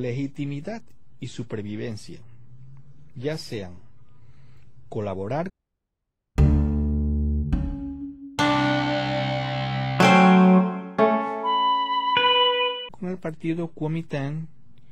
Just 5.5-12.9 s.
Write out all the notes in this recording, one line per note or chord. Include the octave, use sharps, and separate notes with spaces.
D2
C#4
C2 D4
F#3 A3 C#4 C5 G5
A3 C#4
B5
B4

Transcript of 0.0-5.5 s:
legitimidad y supervivencia, ya sean colaborar